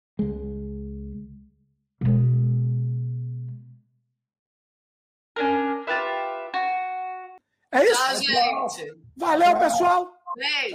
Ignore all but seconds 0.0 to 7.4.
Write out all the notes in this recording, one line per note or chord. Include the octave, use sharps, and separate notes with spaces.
C#2 G#3
B2 G#3
C#4 D4 A#4
F4 G4 B4 E5
F#4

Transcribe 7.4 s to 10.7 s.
É isso? Tchau, gente. Valeu, pessoal. Beijo.